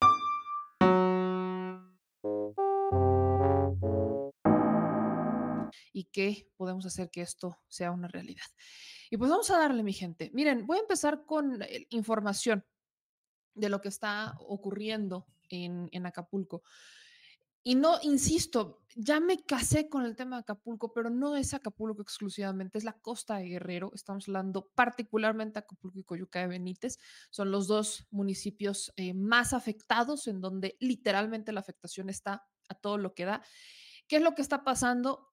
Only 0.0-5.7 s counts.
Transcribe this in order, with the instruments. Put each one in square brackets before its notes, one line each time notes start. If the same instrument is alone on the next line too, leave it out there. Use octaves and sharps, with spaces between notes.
[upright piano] D6
F#3
[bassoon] G#2
G4
[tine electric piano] F#2 [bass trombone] C3 [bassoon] G4
[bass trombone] C#3
[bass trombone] A2 [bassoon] C#3
[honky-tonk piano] A1 B2 B3 D#4